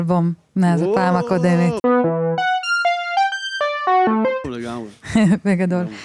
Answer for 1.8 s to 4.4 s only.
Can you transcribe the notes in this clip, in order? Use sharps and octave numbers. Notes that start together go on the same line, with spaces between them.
B3
E3
F#5
F6
F5
G5
G6
D5
F#4
A3
C5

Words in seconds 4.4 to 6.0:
לגמרי. בגדול.